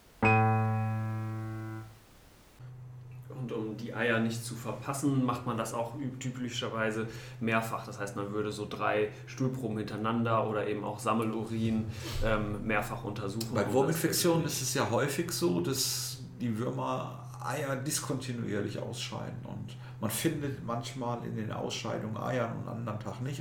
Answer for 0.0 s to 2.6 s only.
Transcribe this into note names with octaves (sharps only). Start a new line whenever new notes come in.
A2 D#7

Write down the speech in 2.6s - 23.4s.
Und um die Eier nicht zu verpassen, macht man das auch typischerweise mehrfach. Das heißt, man würde so drei Stuhlproben hintereinander oder eben auch Sammelurin ähm, mehrfach untersuchen. Bei Wurminfektionen ist es ja häufig so, dass die Würmer Eier diskontinuierlich ausscheiden. Und man findet manchmal in den Ausscheidungen Eier und an anderen Tag nicht.